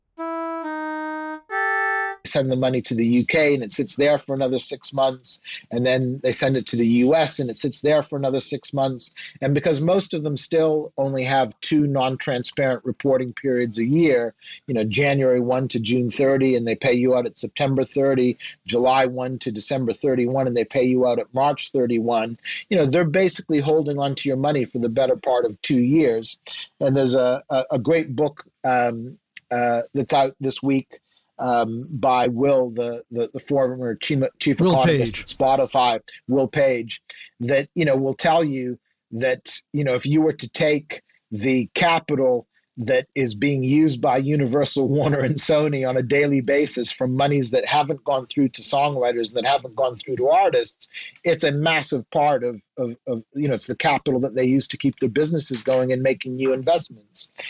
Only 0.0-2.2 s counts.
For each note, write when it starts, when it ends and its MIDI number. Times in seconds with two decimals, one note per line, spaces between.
0.19 0.62 64
0.63 1.34 63
1.51 2.11 67
1.51 2.08 69